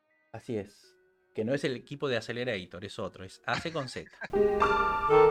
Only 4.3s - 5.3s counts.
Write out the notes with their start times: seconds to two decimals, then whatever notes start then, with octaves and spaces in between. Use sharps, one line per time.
4.33 G#3 G4
4.60 A5 D6 F6
5.10 D#3 A4